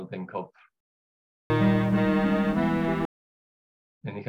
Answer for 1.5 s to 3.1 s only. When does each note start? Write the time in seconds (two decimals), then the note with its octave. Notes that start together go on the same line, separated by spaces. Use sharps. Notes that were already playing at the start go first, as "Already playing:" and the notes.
Already playing: A#2 D#3
1.60 G3
1.92 D#3 G#3
2.23 C#4
2.55 E3 B3
2.88 G4